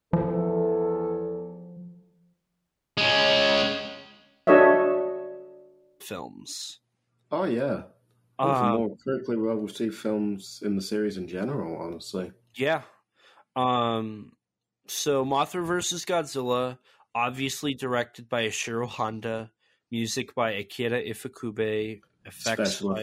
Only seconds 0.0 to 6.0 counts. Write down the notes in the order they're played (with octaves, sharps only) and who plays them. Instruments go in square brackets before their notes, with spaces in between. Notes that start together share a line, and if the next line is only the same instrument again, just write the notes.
[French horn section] E2 E3 A4 [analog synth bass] F3
[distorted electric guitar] G#3 C#4
[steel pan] D4 F#4 A4 C#5 D#5 E5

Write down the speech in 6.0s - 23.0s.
films. oh yeah, one of the Um, more critically well received films in the series in general. Honestly, Yeah. Um so Mothra versus Godzilla, obviously directed by Ishiro Honda, music by Akira Ifukube, effects special by